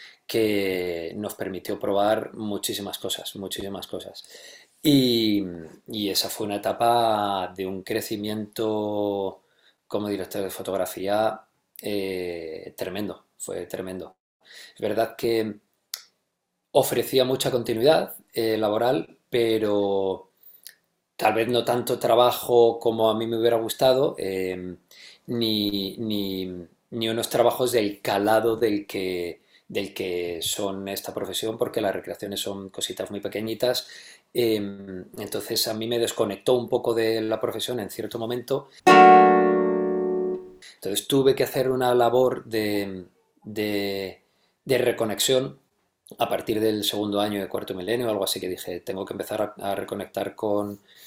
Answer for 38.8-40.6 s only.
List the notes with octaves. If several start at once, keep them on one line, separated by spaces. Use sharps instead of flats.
F#3 A3 A#3 D4 F#4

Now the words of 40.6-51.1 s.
Entonces tuve que hacer una labor de, de, de reconexión a partir del segundo año de cuarto milenio, algo así que dije, tengo que empezar a, reconectar con,